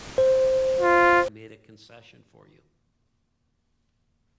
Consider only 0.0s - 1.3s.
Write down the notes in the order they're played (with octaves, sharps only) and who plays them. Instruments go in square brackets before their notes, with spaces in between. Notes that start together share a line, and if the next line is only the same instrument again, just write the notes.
[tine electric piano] C5
[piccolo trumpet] F4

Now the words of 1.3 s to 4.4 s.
made a concession for you.